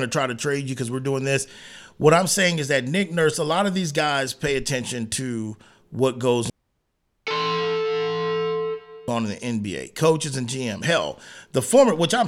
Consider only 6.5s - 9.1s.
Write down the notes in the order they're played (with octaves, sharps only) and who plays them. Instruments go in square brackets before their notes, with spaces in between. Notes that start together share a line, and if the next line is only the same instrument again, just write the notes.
[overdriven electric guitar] A4 C6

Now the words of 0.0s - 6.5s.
to try to trade you because we're doing this." What I'm saying is that Nick Nurse, a lot of these guys pay attention to what goes